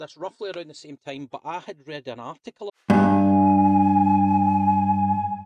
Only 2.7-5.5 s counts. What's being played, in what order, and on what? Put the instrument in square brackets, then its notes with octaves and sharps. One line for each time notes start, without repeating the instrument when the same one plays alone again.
[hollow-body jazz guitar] G2 [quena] G#5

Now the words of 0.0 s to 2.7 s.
this roughly around the same time. But I had read an article